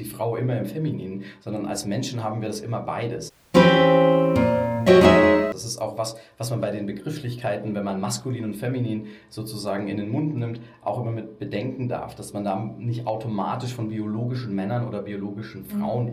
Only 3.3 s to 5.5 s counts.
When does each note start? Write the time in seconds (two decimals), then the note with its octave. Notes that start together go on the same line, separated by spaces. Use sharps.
3.54 E3 C4 C#4 G4 B4
4.36 A#2
4.86 F#4 G4 C#5 D#5 E5
5.01 G#3 D#4 G#4 C#5 E5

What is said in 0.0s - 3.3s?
die Frau immer im femininen, sondern als Menschen haben wir das immer beides.